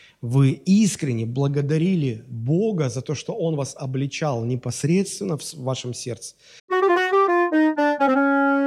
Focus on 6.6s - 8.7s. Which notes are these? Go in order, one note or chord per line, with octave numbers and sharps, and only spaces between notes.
F#4
G4
F4
F#4
G4
F4
D#4
D4
C#4
C4
C#4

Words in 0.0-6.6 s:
вы искренне благодарили Бога за то, что Он вас обличал непосредственно в вашем сердце,